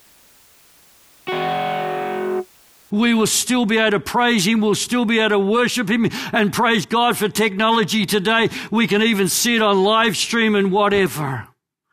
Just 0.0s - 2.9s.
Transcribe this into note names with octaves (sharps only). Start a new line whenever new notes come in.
G#3 F#4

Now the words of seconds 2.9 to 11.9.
We will still be able to praise him. We'll still be able to worship him and praise God for technology today. We can even see it on live stream and whatever.